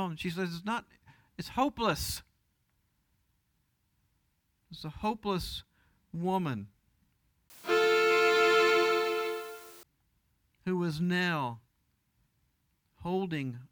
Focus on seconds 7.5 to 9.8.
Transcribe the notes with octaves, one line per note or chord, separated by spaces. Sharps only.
F4 A4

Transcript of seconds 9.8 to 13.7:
who is now holding